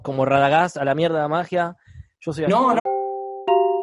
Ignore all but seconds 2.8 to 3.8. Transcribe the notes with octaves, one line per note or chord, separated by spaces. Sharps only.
G4 C5 G5
F#4 G4 F5 A#5 F7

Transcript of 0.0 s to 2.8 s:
como Radagast, a la mierda de magia. Yo soy No, actor.